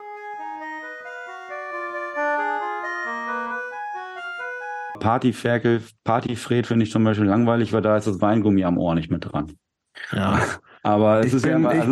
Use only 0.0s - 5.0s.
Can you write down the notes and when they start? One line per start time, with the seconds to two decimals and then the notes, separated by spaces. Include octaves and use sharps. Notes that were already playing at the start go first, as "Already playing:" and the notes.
Already playing: G#4
0.16 G#5
0.39 D#4
0.61 D#5
0.83 B4
1.05 F5
1.27 F#4
1.50 D5
1.72 F4
1.94 D5
2.16 D4
2.38 G#4
2.61 F4
2.83 D#5
3.05 A#3
3.27 B4
3.49 B4
3.72 G#5
3.94 F#4
4.16 F5
4.39 B4
4.61 G#5